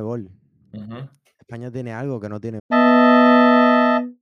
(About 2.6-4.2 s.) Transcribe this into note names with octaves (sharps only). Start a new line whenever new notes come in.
B3 D#5 E5 A5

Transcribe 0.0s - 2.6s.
gol. España tiene algo que no tiene